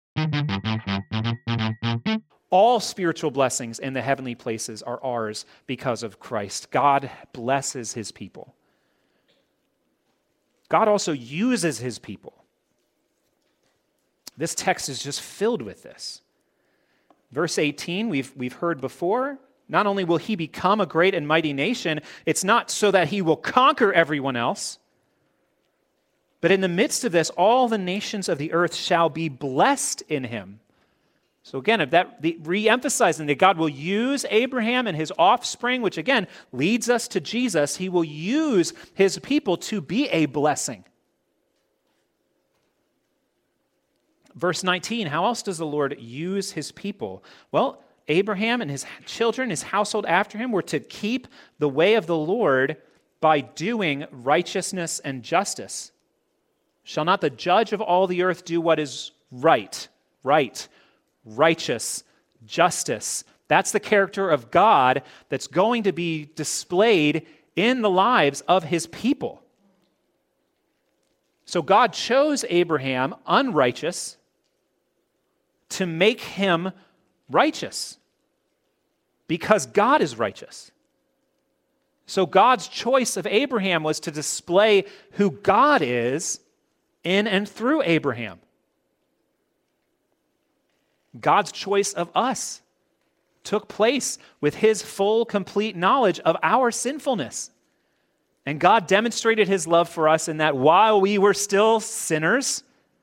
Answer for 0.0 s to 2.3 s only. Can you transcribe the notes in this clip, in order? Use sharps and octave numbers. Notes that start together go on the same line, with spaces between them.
D#3
D3
G2
A2
G2
A2
A#2
A#2
A2
A#2
A3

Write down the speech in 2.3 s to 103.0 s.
all spiritual blessings in the heavenly places are ours because of Christ. God blesses His people. God also uses His people. This text is just filled with this. Verse 18, we've, we've heard before. Not only will he become a great and mighty nation, it's not so that he will conquer everyone else. But in the midst of this, all the nations of the earth shall be blessed in him. So again, if that re-emphasizing that God will use Abraham and his offspring, which again leads us to Jesus, he will use his people to be a blessing. Verse 19, how else does the Lord use his people? Well, Abraham and his children, his household after him, were to keep the way of the Lord by doing righteousness and justice. Shall not the judge of all the earth do what is right? Right, righteous, justice. That's the character of God that's going to be displayed in the lives of his people. So God chose Abraham, unrighteous, to make him righteous because God is righteous. So God's choice of Abraham was to display who God is in and through Abraham. God's choice of us took place with his full, complete knowledge of our sinfulness. And God demonstrated his love for us in that while we were still sinners,